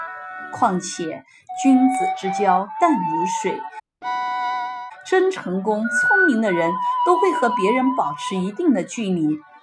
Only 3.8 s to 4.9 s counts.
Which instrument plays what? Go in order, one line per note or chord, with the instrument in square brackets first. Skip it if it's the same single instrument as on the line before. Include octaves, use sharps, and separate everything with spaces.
[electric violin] F#5 B5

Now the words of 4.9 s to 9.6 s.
真成功、聪明的人都会和别人保持一定的距离，